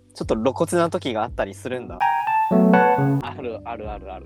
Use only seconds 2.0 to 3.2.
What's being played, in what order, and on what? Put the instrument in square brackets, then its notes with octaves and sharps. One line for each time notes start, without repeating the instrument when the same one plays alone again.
[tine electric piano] G5 G#5 A#5
A5
F#3 A3 B3
B4 C#5 F#5 A5
C#3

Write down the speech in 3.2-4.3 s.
あるあるあるある。